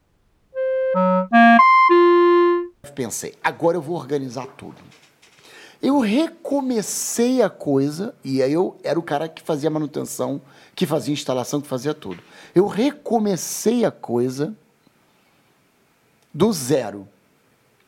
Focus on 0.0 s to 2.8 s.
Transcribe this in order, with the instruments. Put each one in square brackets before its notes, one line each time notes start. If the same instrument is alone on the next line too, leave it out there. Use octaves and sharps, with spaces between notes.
[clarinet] C5
F#3
A#3
C6
F4